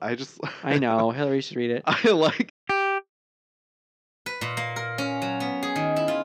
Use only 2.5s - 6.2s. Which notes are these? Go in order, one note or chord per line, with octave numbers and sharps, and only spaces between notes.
G4
B4
A#2
A#3
A#4
C#4
F#3
B3
G#4
D#3
E4
F4